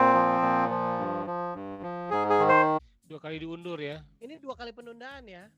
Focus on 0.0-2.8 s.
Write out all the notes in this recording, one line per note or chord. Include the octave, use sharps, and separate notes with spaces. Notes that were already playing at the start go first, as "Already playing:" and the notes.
Already playing: A#2 C4
F3
A#2
F3
G2
F3
G2
F3
G#2 G#4
G#4
D#3
C5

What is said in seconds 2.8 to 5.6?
dua kali diundur ya. Ini dua kali penundaan ya.